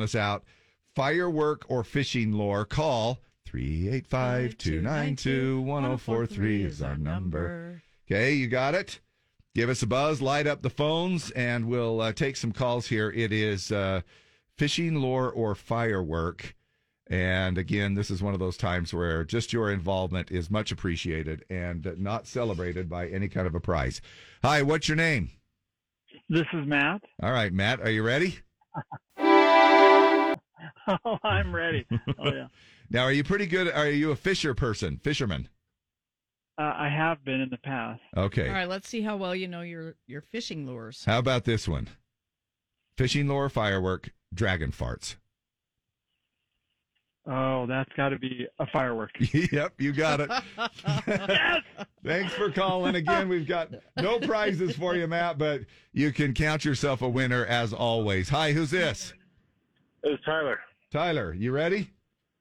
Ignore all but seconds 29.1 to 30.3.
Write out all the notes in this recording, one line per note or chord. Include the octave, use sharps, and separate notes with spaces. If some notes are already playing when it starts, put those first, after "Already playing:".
D4 E4 G4